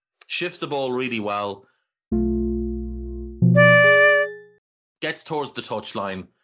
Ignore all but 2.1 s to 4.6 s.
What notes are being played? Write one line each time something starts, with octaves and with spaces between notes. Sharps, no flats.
B1 A3 F4
B2 F3
D5
G#4 A6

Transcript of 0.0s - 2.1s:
shifts the ball really well,